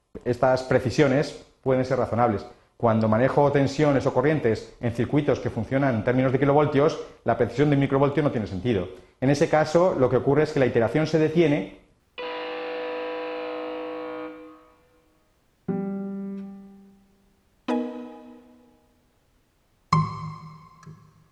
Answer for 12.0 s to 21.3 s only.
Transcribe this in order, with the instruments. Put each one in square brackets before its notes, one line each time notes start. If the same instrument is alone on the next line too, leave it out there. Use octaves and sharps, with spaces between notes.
[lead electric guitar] D#4 B4
[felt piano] G3
[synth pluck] B3 D#4 A#4 B4 D#5 G#5
[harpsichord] C6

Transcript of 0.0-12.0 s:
estas precisiones pueden ser razonables. Cuando manejo tensiones o corrientes en circuitos que funcionan en términos de kilovoltios, la precisión de un microvoltio no tiene sentido. En ese caso, lo que ocurre es que la iteración se detiene